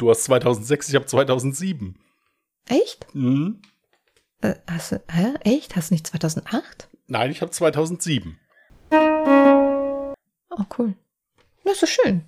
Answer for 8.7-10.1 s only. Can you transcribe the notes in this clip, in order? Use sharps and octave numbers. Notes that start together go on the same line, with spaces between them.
D#4
C#4